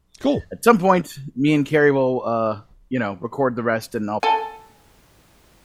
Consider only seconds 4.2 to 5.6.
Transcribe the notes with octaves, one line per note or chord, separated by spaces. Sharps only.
A4 G#5